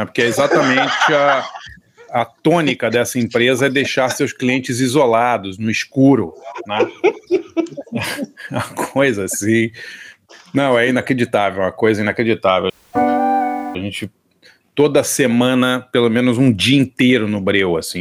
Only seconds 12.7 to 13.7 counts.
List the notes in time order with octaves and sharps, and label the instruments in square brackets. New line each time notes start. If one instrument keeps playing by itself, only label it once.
[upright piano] B3 D4 [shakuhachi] F#5
[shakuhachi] G5
F#5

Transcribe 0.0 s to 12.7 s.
Porque é exatamente a a tônica dessa empresa é deixar seus clientes isolados, no escuro, né? uma coisa assim. Não, é inacreditável, uma coisa inacreditável.